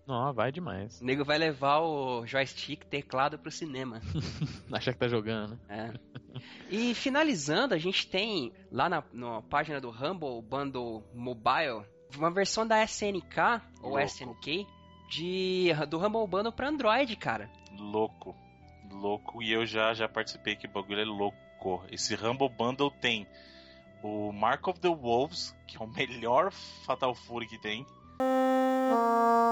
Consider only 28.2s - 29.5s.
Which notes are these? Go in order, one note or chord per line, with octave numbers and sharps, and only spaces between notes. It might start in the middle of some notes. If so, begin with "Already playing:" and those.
Already playing: C4
A#3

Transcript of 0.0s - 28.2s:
Não, vai demais. O nego vai levar o joystick, teclado pro cinema. Acha que tá jogando, né? É. E finalizando, a gente tem lá na, na página do Humble Bundle Mobile uma versão da SNK ou Louco. SNK de do Humble Bundle para Android, cara. Louco. Louco. E eu já já participei que o bagulho é louco. Esse Humble Bundle tem o Mark of the Wolves, que é o melhor Fatal Fury que tem.